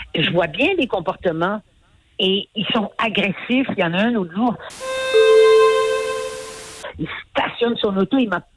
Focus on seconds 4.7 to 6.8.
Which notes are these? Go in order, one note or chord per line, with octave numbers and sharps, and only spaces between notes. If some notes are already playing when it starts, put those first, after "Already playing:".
C5
A4